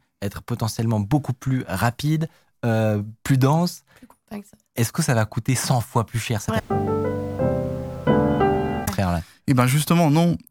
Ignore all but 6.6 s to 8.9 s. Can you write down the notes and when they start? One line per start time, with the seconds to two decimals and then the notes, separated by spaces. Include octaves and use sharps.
6.70 A1 G2 D3 G4
6.87 A4
7.04 B4
7.39 E2 C3 G3 C5
8.07 E1 D2 D3 B4
8.40 G4